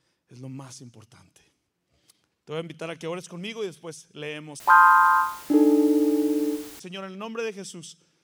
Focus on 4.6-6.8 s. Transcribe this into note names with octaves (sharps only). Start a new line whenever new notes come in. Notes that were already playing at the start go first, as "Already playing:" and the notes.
A5 B5 C6 D#6 F6 G6
D4 D#4 A4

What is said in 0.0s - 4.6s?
es lo más importante. Te voy a invitar a que ores conmigo y después leemos.